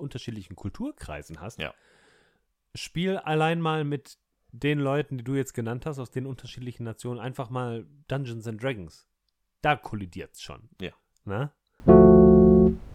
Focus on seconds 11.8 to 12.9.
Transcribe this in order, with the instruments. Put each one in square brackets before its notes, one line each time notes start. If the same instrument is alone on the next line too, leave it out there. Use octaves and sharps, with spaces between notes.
[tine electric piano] G#1 D2 F3 A3 F#4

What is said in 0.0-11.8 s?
unterschiedlichen Kulturkreisen hast, Ja. spiel allein mal mit den Leuten, die du jetzt genannt hast, aus den unterschiedlichen Nationen, einfach mal Dungeons and Dragons. Da kollidiert's schon. Ja. Ne?